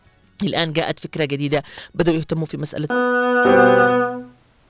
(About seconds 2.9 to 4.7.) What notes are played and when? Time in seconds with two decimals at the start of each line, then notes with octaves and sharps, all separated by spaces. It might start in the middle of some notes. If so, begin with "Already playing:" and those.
Already playing: B3
3.45 B2 G3 C4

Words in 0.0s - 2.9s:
الآن جاءت فكرة جديدة بدأوا يهتموا في مسألة